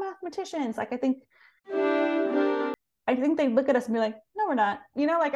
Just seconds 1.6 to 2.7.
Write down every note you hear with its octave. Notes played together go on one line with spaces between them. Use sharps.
D4 E4 G4
C4 D4 G4 A#4